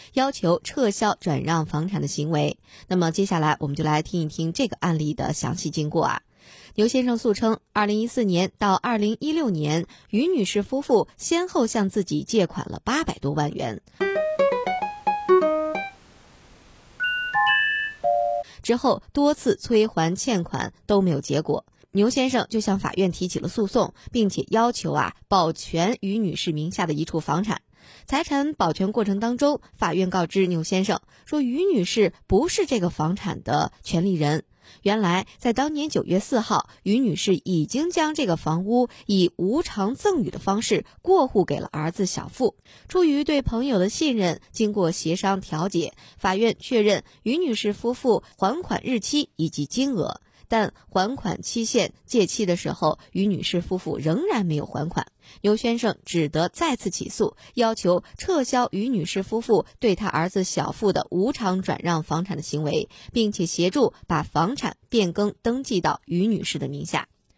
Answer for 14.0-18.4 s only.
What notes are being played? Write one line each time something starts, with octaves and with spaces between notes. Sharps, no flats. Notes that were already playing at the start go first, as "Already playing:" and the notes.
G4
D#5
C#5
B4
F#5
G#5
G#5
F#4
D#4
G5
F#6 F7
G#5 C6 A6
G#6 A6 E7 F#7
D5 F5